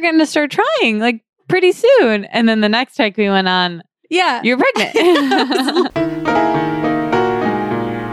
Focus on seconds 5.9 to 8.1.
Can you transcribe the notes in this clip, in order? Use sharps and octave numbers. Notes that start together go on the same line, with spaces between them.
D#3 E4
A#3 D#4 A#4
E4 G#4
D#3
A#3 D#4
A#2 F#4 A#4
G#3 D#4
A#2